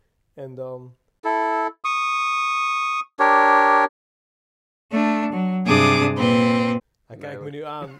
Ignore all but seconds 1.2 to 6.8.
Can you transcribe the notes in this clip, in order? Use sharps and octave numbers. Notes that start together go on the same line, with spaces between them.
E4 A4
C#6 D#6
D4 G4 A#4 C#5
A3 D4
F#3
G2 C3 D4 G#4 D6 D#6
A#2 C4 B4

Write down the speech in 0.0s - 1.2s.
En dan.